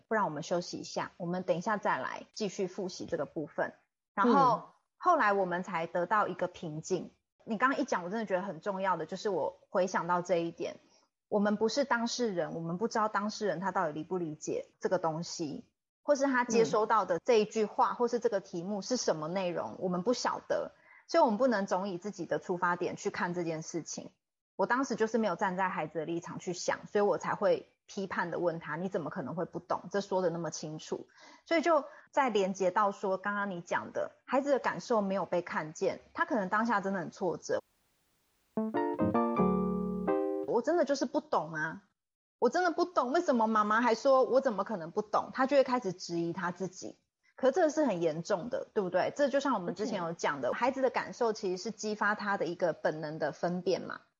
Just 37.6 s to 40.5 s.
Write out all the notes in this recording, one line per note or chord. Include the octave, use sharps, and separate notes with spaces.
A3
D4 F4 A4 A#5
F#2 A2 D#4 C5
A#3 F4 D5 A5 D6
D2 F#3 A3 G#4 B4 D6
D#4 G4 C5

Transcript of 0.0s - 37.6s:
不然我们休息一下，我们等一下再来继续复习这个部分。然后、嗯、后来我们才得到一个平静。你刚刚一讲，我真的觉得很重要的就是我回想到这一点。我们不是当事人，我们不知道当事人他到底理不理解这个东西，或是他接收到的这一句话，或是这个题目是什么内容，我们不晓得，所以我们不能总以自己的出发点去看这件事情。我当时就是没有站在孩子的立场去想，所以我才会。批判的问他，你怎么可能会不懂？这说的那么清楚，所以就再连接到说，刚刚你讲的孩子的感受没有被看见，他可能当下真的很挫折。